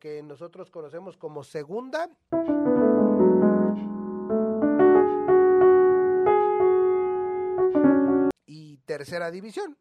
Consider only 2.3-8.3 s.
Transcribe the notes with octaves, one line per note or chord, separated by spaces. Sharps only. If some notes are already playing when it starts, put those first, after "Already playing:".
E4
D4
B3
B3
A3
G#3
F#3
G#3
A3
D4
F#4
G#4
F#4
F#4
G#4
F#4
F#4
D4
C#4
D4
F#4